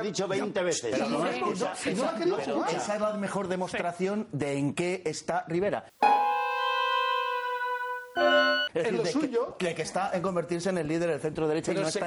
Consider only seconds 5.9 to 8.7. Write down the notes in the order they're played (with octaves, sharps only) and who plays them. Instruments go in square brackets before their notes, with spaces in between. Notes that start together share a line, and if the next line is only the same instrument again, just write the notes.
[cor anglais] B4 [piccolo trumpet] C5 [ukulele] G#5
[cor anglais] C4 [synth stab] F4 D5 [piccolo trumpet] F#6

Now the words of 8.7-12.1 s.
Es en decir, lo de suyo. Que, de que está en convertirse en el líder del centro derecha y no está